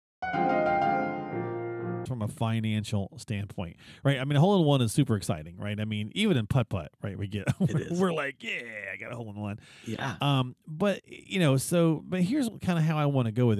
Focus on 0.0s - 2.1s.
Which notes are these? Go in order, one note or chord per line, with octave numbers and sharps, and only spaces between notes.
F#5
D3 F3 G#3 C4 F5 G5
D#5 F5
F5 G5
D3 F3 G#3 C4 F5 G5
A#2 F3 A#3
A#2 F3 A#3